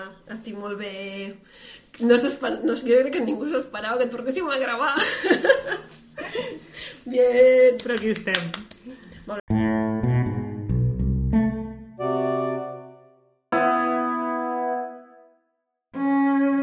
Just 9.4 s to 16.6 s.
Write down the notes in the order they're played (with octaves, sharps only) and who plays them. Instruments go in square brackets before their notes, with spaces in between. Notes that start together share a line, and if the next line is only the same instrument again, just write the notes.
[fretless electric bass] A2
B2
G#2
B1
C2
A3
[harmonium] C3 F#4 D5
[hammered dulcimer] B3 E4
[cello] C#4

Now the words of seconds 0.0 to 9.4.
Estic molt bé. No no, jo crec que ningú s'esperava que et tornéssim a gravar. Bien. Però aquí estem. Molt